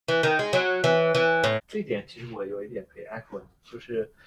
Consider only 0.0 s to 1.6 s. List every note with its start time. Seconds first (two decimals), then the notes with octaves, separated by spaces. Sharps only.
0.08 E3
0.23 D#3
0.39 G#3
0.53 F#3
0.84 E3
1.15 E3
1.44 A2